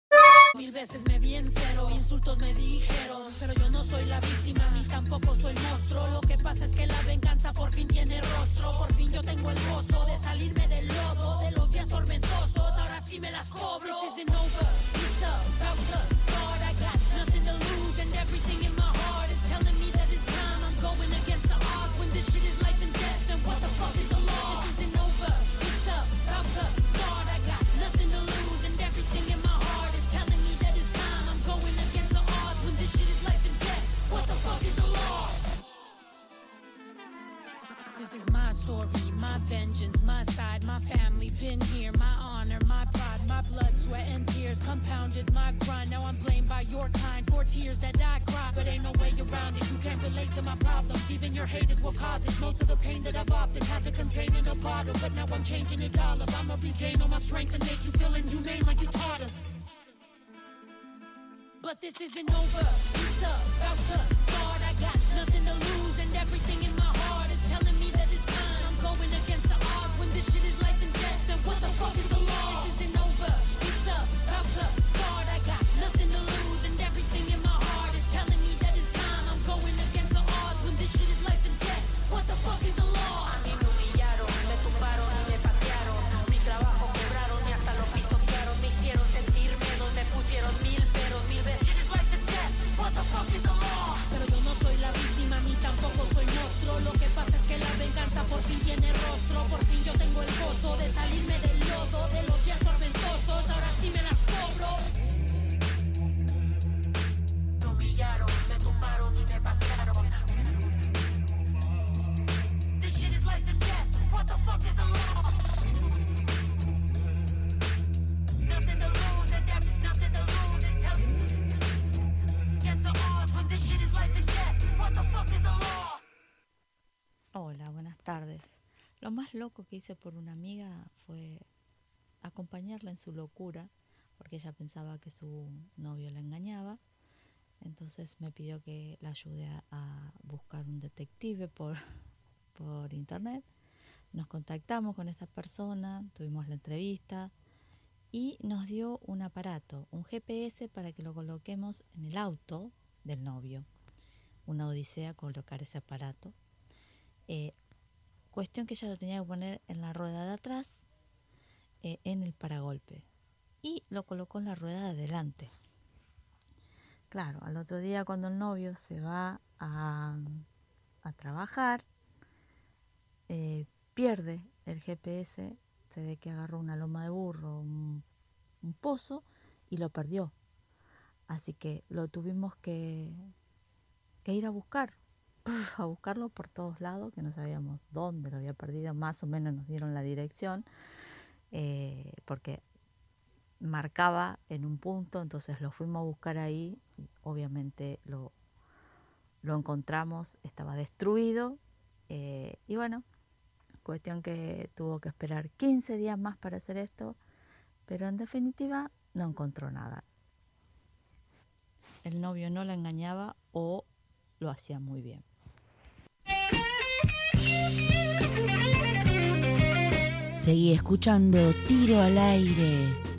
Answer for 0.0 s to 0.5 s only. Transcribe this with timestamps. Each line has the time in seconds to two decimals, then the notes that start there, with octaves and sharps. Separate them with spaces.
0.12 D5
0.18 D#6
0.23 C#6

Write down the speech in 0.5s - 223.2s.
Mil veces me vi en cero, insultos me dijeron. Pero yo no soy la víctima ni tampoco soy monstruo. Lo que pasa es que la venganza por fin tiene rostro. Por fin yo tengo el gozo de salirme del lodo, de los días tormentosos. Ahora sí me las cobro. This isn't over, it's about to start. I got nothing to lose and everything in my heart is telling me that it's time. I'm going against the odds when this shit is life and death. And what the fuck is story, my vengeance, my side, my family been here, my honor, my pride, my blood, sweat, and tears compounded my grind. Now I'm blamed by your kind for tears that I cry, but ain't no way around it. You can't relate to my problems, even your haters will cause it. Most of the pain that I've often had to contain in a bottle, but now I'm changing it all up. I'ma regain all my strength and make you feel inhumane like you taught us. But this isn't over. It's about to start. I got nothing to lose, and everything in my heart is telling me that it's time. I'm going against the odds when this shit is life and death. Then what the fuck is the law? This isn't over. It's about to Lo que pasa es que la venganza por fin tiene rostro. Por fin yo tengo el gozo de salirme del lodo de los días tormentosos. Ahora sí me las cobro. Me humillaron, me tumbaron y me patearon. This shit is life and death. What the fuck is the Hola, buenas tardes. Lo más loco que hice por una amiga fue acompañarla en su locura, porque ella pensaba que su novio la engañaba. Entonces me pidió que la ayude a, buscar un detective por, por internet. Nos contactamos con esta persona, tuvimos la entrevista y nos dio un aparato, un GPS para que lo coloquemos en el auto del novio. Una odisea colocar ese aparato. Eh, cuestión que ella lo tenía que poner en la rueda de atrás, eh, en el paragolpe. Y lo colocó en la rueda de adelante. Claro, al otro día cuando el novio se va a, a trabajar, eh, pierde el GPS, se ve que agarró una loma de burro, un, un pozo y lo perdió. Así que lo tuvimos que, que ir a buscar, a buscarlo por todos lados, que no sabíamos dónde lo había perdido, más o menos nos dieron la dirección, eh, porque marcaba en un punto, entonces lo fuimos a buscar ahí y obviamente lo, lo encontramos, estaba destruido eh, y bueno, cuestión que tuvo que esperar 15 días más para hacer esto, pero en definitiva no encontró nada. El novio no la engañaba o lo hacía muy bien. Seguí escuchando Tiro al aire.